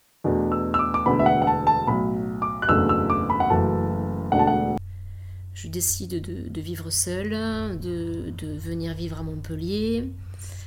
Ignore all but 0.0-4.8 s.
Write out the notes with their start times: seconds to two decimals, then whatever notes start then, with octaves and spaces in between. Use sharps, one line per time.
0.24 E2 B2 A3 D4
0.52 E6
0.74 E6
0.79 D6
0.94 D6
1.06 E1 D2 D3 B3 B5
1.19 E5
1.26 F#5
1.42 F#5
1.47 A5
1.67 A5
1.87 B1 A2 F#3 B5
2.42 D6
2.62 F#6
2.68 F#1 E2 B2 A3 D4 E6
2.89 E6
3.10 D6
3.30 B5
3.40 F#5
3.50 F#1 F#2 E3 A3 A5
4.32 E1 D2 D3 A3 D4 F#5
4.39 A5
4.47 F#5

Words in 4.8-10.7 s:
je décide de, vivre seule, de, venir vivre à Montpellier,